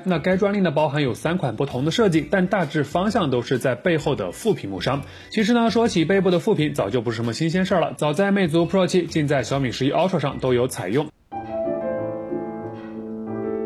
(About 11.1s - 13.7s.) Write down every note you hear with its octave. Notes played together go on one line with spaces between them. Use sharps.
A2 G5
E5
E3 A3 D5
C5
A2
E3 A3
A2
A3
A2 G4
A4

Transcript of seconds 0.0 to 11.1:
那该专利呢包含有三款不同的设计，但大致方向都是在背后的副屏幕上。其实呢，说起背部的副屏，早就不是什么新鲜事儿了。早在魅族 Pro 七，近在小米十一 Ultra 上都有采用。